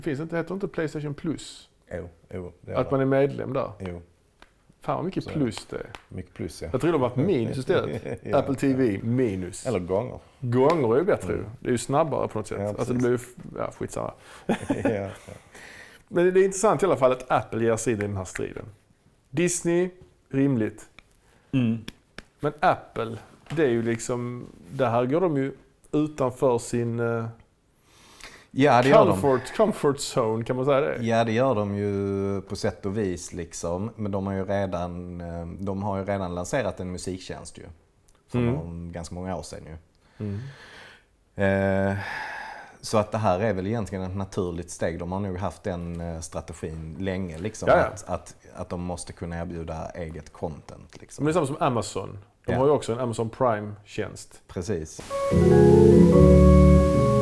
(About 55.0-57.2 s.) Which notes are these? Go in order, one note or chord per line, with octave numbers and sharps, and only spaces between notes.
C#5
F2 C#3 F3 G#3 B4
F#4
G#4
A4
B4
B4
D2 D3 F#3 C#5
B2 G#3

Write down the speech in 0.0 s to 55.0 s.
Finns det inte, heter inte Playstation Plus? Jo, jo. Det Att man är medlem där. Jo, Fan vad mycket Så. plus det är. mycket plus ja. Jag tror de har varit minus istället. Ja. Apple TV minus. Eller gånger. Gånger är ju bättre Mm. Det är ju snabbare på något sätt. Ja, alltså det blir ju... Ja, skitsamma. ja, ja. Men det är intressant i alla fall att Apple ger sig in i den här striden. Disney, rimligt. Men Apple, det är ju liksom... Det här går de ju utanför sin... Ja, det gör de. comfort, comfort zone, kan man säga det? Ja, det gör de ju på sätt och vis liksom. Men de har ju redan, eh, de har ju redan lanserat en musiktjänst ju. För Mm. ganska många år sedan ju. Mm. Eh, så att det här är väl egentligen ett naturligt steg. De har nog haft den eh, strategin länge. Liksom, Ja, ja. Att, att, att de måste kunna erbjuda eget content. Liksom. Men det är samma som Amazon. De Ja. har ju också en Amazon Prime-tjänst. Precis.